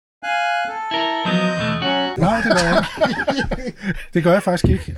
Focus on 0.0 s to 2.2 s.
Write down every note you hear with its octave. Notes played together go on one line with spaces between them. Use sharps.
F5 G#5 F#6
A4
E4 A#4
F3 F#3 B3 D#5 G6
E2 B2 A3
F#3 C#4 F#4